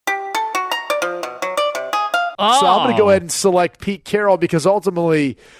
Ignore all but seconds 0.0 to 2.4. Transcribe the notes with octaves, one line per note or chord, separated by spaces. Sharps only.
G4
A4
F#4
A#5
D5
F3
B2
F#3
D5
C3
G#4
F5